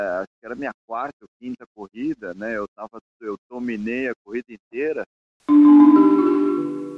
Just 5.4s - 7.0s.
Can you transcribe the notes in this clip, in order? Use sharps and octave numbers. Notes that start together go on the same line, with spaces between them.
D4
B3 D4
D#4
F3 G4
F4
B3 D4 G4
D3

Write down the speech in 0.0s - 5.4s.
acho que era minha quarta ou quinta corrida, né? Eu tava, eu dominei a corrida inteira,